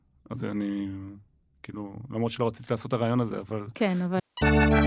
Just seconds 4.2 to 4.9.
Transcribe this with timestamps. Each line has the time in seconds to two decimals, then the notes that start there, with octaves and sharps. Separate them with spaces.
4.37 B5
4.41 D2 D3 A3 D4 F#5 A5
4.71 E5 G5